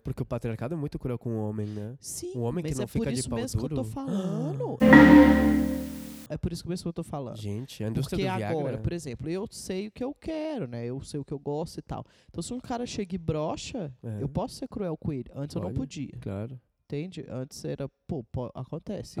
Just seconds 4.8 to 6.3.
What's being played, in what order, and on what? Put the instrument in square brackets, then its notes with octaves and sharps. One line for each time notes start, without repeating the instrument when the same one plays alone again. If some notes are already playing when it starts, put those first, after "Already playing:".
Already playing: [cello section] D2 D3 F3 C4
[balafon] D4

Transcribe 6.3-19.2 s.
É por isso mesmo que eu tô falando. Gente, a indústria Porque do Viagra... agora, por exemplo, eu sei o que eu quero, né? Eu sei o que eu gosto e tal. Então, se um cara chega e brocha, É. eu posso ser cruel com ele. Antes eu não podia, Claro. Entende? Antes era, pô, pô, acontece.